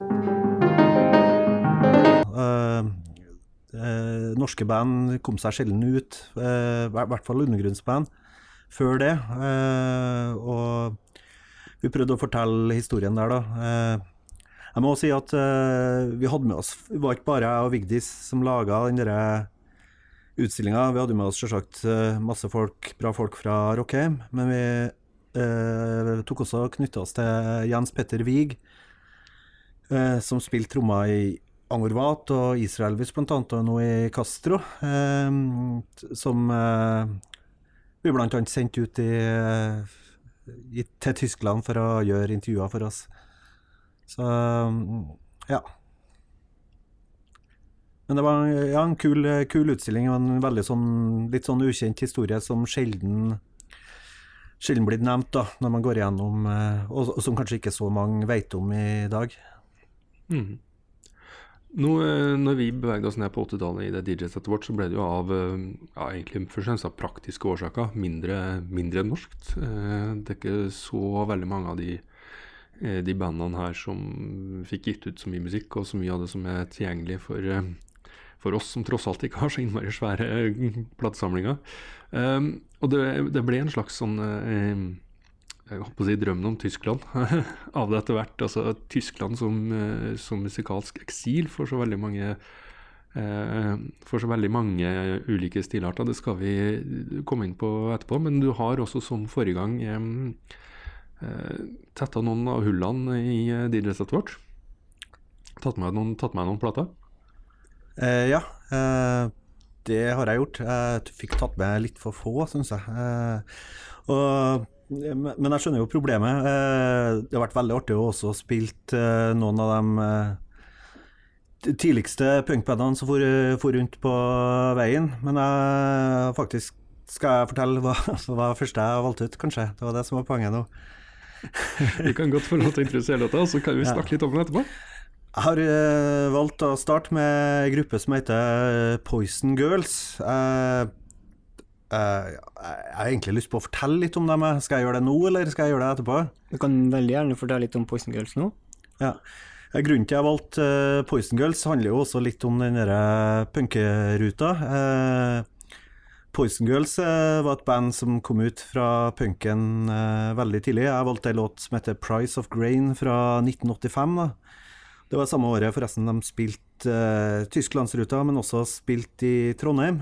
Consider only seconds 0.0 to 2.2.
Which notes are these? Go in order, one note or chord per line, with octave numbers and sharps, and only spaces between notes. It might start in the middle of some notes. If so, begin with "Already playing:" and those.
Already playing: G3
G#2
G3
G#2
D#3 F4
G#2 D#4
G3 C4
G#2 D#4
G#3
G#2
D#3
G#2 C4
G#3 D4
D#4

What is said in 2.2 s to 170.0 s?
Eh, eh, norske band kom seg sjelden ut, eh, i hvert fall undergrunnsband, før det. Eh, og vi prøvde å fortelle historien der, da. Eh, jeg må også si at eh, vi hadde med oss Det var ikke bare jeg og Vigdis som laga den utstillinga. Vi hadde med oss selvsagt masse folk, bra folk fra Rockheim, men vi eh, tok også og knytta oss til Jens Petter Wiig, eh, som spilte trommer i Angorvat og Israelvis blant annet, og nå i Castro, som vi blant annet sendt ut i, eh, i, til Tyskland for å gjøre intervjuer for oss. Så mm, ja. Men det var ja, en kul, kul utstilling og en veldig sånn, litt sånn ukjent historie som sjelden sjelden blir nevnt da, når man går igjennom, eh, og, og som kanskje ikke så mange vet om i dag. Mm. Nå, eh, når vi bevegde oss ned på 80-tallet i det DJ-settet vårt, så ble det jo av eh, ja, egentlig først og fremst av praktiske årsaker mindre, mindre norskt. Eh, Det er ikke så veldig mange av de, de bandene her som fikk gitt ut så mye musikk, og så mye av det som er tilgjengelig for, for oss som tross alt ikke har så innmari svære platesamlinger. Og det, det ble en slags sånn jeg holdt på å si drømmen om Tyskland av det etter hvert. Altså Tyskland som, eh, som musikalsk eksil for så veldig mange eh, for så veldig mange ulike stilarter. Det skal vi komme inn på etterpå. Men du har også som forrige gang eh, tetta noen av hullene i DJ-settet vårt. Tatt med noen, tatt med noen plater. Eh, ja, eh, det har jeg gjort. Jeg fikk tatt med litt for få, syns jeg. Eh, og, men jeg skjønner jo problemet. Eh, det har vært veldig artig å også spilt eh, noen av de eh, tidligste punkbandene som for, for rundt på veien. Men jeg faktisk skal jeg fortelle hva hva første jeg valgte ut, kanskje. Det var det som var poenget nå. Vi kan godt få lov til å introdusere dette, så kan vi snakke litt om det etterpå. Jeg har valgt å starte med en gruppe som heter Poison Girls. Eh, eh, jeg har egentlig lyst på å fortelle litt om dem. Skal jeg gjøre det nå, eller skal jeg gjøre det etterpå? Du kan veldig gjerne fortelle litt om Poison Girls nå. Ja. Eh, Grunnen til jeg valgte uh, Poison Girls, handler jo også litt om den derre punkeruta. Uh, Poison Girls var et band som kom ut fra punken veldig tidlig. Jeg valgte en låt som heter Price of Grain fra 1985. da. Det var samme året forresten de spilte eh, Tysklandsruta, men også spilt i Trondheim.